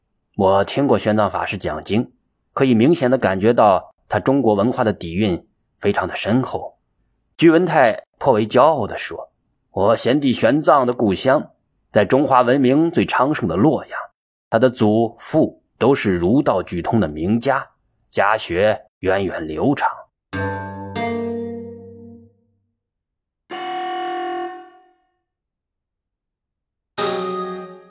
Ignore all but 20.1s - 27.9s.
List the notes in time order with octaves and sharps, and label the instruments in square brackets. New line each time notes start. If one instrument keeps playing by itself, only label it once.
[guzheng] G2
A#3
[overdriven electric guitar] F4 F#5
[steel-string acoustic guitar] F2 F#3 [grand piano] G4 G#4 D#5 [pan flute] D#6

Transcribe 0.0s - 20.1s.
我听过玄奘法师讲经，可以明显的感觉到他中国文化的底蕴非常的深厚。居文泰颇为骄傲地说：“我贤弟玄奘的故乡在中华文明最昌盛的洛阳，他的祖父都是儒道俱通的名家，家学源远流长。”